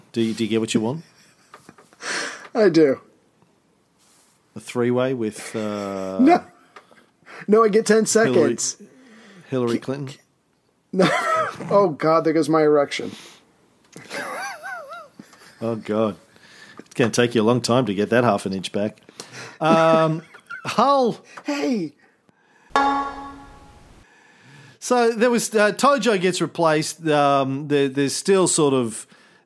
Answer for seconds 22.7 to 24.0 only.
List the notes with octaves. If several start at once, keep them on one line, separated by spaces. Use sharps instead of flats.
C#4